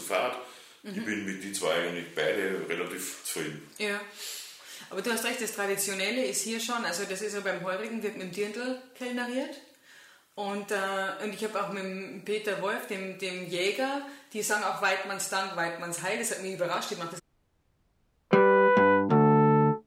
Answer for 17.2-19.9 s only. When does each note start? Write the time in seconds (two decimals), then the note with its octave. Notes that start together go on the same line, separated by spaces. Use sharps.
18.33 G3 B4
18.77 G2
19.10 D2 A4